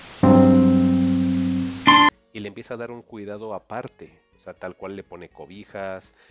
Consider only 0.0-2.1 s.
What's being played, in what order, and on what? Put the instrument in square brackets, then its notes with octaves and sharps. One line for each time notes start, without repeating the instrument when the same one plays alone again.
[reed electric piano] G2 F#3 C4
[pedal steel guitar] D4 C6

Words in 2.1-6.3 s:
Y le empieza a dar un cuidado aparte. O sea, tal cual le pone cobijas,